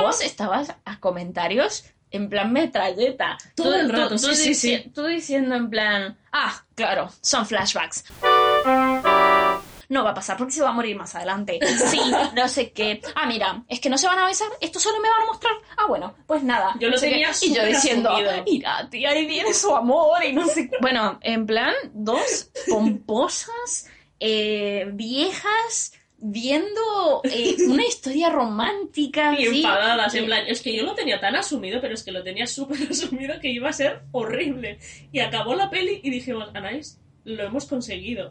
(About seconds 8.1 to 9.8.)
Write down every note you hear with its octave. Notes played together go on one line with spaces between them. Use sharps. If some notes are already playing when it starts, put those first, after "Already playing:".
F#4 A4 B4 D5
C4
F#2 F#3 E4 G4 D5 B5